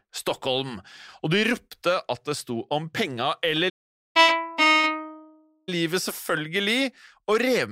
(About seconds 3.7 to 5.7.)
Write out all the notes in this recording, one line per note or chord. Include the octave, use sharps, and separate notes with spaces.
E4
D#4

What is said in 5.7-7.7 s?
livet, selvfølgelig, og rev